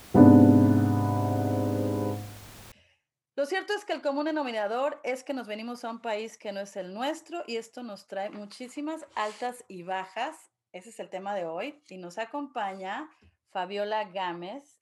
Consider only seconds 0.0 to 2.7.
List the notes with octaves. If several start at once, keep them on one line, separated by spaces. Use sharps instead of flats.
G#2 C3 B3 D4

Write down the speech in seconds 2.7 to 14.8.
Lo cierto es que el común denominador es que nos venimos a un país que no es el nuestro y esto nos trae muchísimas altas y bajas. Ese es el tema de hoy y nos acompaña Fabiola Gámez.